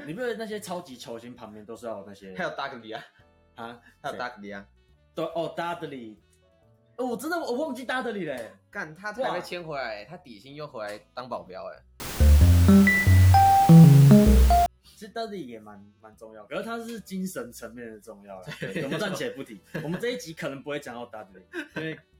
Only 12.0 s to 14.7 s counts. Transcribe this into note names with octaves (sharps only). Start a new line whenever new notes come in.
D2
F2
G3
B6
F#2
G5
E3
C#3
G#3
B1
F5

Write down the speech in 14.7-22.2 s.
其实 Dudley 也蛮蛮重要，可是他是精神层面的重要 我们暂且不提，我们这一集可能不会讲到 Dudley，因为